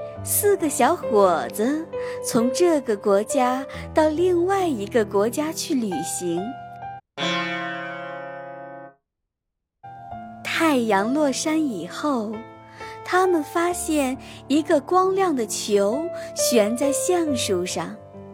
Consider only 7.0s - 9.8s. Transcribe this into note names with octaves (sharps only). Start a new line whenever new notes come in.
C#3 F3 E4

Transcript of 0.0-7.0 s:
四个小伙子从这个国家到另外一个国家去旅行。